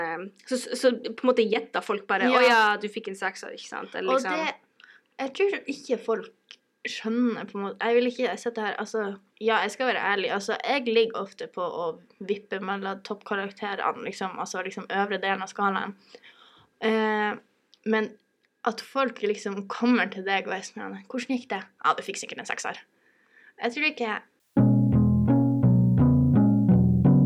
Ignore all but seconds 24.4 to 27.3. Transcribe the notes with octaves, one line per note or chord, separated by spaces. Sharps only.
B2 G#3 C#4
E2 B2 G#3
B2 A#3 C#4
C#2 B2 F#3
E2 C#3 G#3 B3
A#2 G#3 C#4
E2 B2 F#3
C#3 F#3 B3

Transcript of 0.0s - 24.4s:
eh, Så, så, på en måte gjetta folk bare Ja. å ja, du fikk en sekser, ikke sant? Eller Og liksom det Jeg tror ikke folk skjønner på en måte Jeg vil ikke sitte her Altså, ja, jeg skal være ærlig. Altså, jeg ligger ofte på å vippe mellom toppkarakterene, liksom. Altså liksom øvre delen av skalaen. Eh, men at folk liksom kommer til deg og er sånn 'Hvordan gikk det?' 'Ja, du fikk sikkert en sekser'. Jeg tror ikke